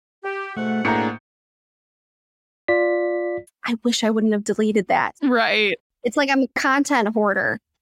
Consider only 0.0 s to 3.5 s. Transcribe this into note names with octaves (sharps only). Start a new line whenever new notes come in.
G4
G#2 B2 A3 F#5
A2 A#3 D4 G#4 A#5 G6 C#7
F4 D5 B6